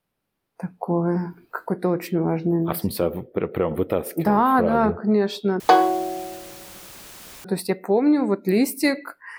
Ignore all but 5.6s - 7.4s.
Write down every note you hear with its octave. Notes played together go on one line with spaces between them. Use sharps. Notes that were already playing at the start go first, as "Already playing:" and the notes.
F#3 E4 F#4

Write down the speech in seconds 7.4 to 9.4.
То есть я помню, вот листик,